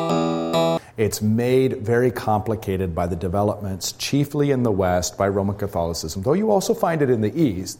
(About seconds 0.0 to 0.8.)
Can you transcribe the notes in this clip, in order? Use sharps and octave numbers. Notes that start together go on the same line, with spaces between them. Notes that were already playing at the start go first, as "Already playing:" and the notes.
Already playing: E3 G4
E2
E3